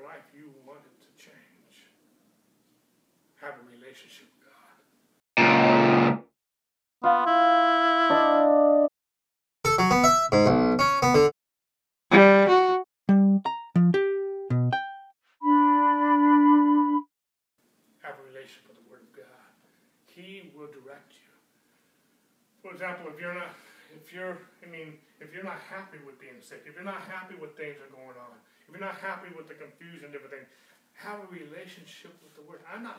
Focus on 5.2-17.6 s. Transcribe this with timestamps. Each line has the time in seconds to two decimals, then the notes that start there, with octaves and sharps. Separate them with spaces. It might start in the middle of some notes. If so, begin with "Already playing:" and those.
5.38 C#2 A#2
7.04 B3 F4
7.26 E4
8.10 D4 D5 D#5
9.65 A4
9.78 F#3
9.91 B3
10.04 E5
10.32 G#2
10.46 B1
10.79 C#4
11.02 B3
11.15 D3
12.12 G3
12.49 F#4
13.09 G3
13.46 A#5
13.76 F3
13.94 G4
14.50 B2
14.73 G5
15.42 D4 B5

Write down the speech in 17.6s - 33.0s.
Have a relationship with the Word of God. He will direct you. For example, if you're not, if you're, I mean, if you're not happy with being sick, if you're not happy with things are going on, if you're not happy with the confusion, and everything, have a relationship with the Word. I'm not